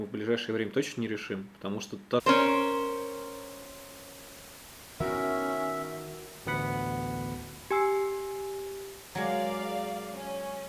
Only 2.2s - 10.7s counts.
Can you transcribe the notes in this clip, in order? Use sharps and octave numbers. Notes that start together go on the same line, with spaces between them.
C#4 A#4 C5
D#3 B3 C#4 E4 F#4 A#4 E5
A1 D2 B3 F#5 B5
G4 G#5 E6 C7
F#3 G#3 A#4 D5 F5
C#4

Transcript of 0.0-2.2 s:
мы в ближайшее время точно не решим, потому что та